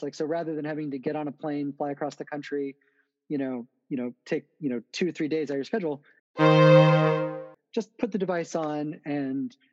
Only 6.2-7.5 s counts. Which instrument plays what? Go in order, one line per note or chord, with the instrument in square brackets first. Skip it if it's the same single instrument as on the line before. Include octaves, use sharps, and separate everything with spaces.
[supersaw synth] D#3 [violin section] C5